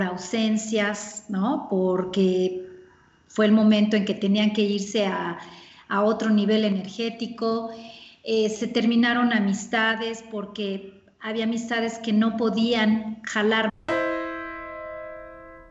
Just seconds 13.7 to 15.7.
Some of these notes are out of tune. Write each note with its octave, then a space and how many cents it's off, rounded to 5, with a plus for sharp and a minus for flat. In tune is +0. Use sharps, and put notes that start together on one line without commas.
E4 +0 C5 +0 D#5 +5